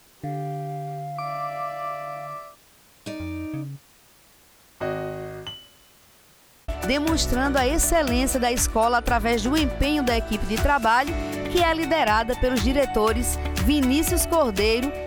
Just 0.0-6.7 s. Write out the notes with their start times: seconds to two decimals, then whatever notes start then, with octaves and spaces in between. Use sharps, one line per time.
0.24 D3 G4 F5
1.18 D5 E5 D6
3.06 D#4 D5
3.20 F2
3.54 C#3
4.80 G#1 F#4 D#5
5.47 F#7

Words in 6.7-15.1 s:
demonstrando a excelência da escola através do empenho da equipe de trabalho, que é liderada pelos diretores Vinícius Cordeiro